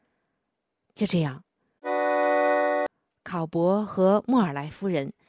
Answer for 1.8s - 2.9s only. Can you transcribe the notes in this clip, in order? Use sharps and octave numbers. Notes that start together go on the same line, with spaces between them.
D4 F#4 B4 D#5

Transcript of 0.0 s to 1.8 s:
就这样，